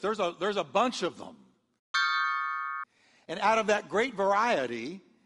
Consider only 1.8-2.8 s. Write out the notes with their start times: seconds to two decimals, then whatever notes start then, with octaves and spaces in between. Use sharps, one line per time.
1.94 C#6 D#6 F6 G6 A6 C#7